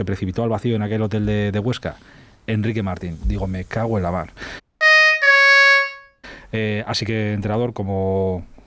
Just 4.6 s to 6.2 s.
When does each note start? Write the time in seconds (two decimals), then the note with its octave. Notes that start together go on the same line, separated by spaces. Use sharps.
4.81 D#5
5.23 C#5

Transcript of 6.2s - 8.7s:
Eh, así que, entrenador, como,